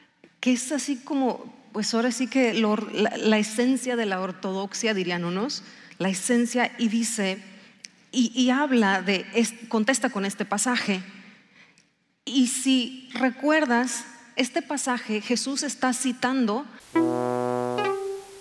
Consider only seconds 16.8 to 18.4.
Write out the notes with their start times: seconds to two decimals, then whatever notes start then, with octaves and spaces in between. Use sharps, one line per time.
16.95 B2 E4
17.78 G#4
17.84 G4